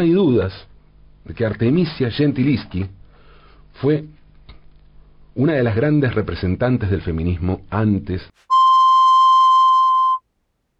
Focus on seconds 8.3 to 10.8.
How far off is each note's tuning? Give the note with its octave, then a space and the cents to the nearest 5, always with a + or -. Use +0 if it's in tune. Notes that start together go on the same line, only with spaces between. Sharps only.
C6 -5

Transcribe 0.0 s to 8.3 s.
hay dudas de que Artemisia Gentileschi fue una de las grandes representantes del feminismo antes